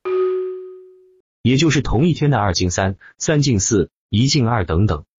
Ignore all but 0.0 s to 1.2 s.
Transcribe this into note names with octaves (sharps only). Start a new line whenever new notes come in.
F#4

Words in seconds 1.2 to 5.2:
也就是同一天的二进三、三进四、一进二等等，